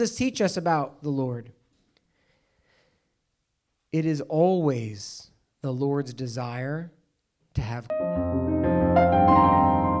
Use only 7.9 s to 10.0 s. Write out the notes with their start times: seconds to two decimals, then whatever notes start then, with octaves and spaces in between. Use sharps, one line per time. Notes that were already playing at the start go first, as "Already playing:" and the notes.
Already playing: D#5
8.00 F3
8.15 F2
8.32 C3
8.47 D#4
8.64 F3
8.80 F2
8.95 C4 F5
9.12 G2 G5
9.28 D#3 C6
9.35 A#5
9.43 D#4 G5
9.53 A#5
9.60 C4
9.84 C6